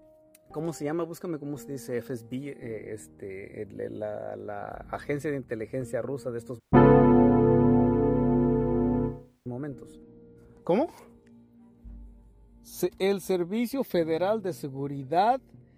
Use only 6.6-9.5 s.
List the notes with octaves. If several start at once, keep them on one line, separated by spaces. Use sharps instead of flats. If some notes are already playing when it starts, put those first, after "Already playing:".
G#1 C#3 B3 F4 A4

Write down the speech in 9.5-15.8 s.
momentos. ¿Cómo? El Servicio Federal de Seguridad